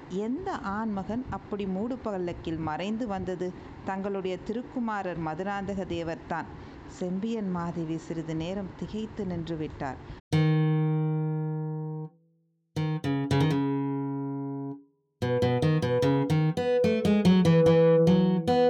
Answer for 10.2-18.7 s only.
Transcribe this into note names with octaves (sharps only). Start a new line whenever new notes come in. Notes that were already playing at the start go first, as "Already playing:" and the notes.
D#3
D#3
C#3
C#3
D#3
C#3
B2
B2
D#3
B2
C#3
D#3
B3
A3
G#3
F#3
E3
E3
F#3
B3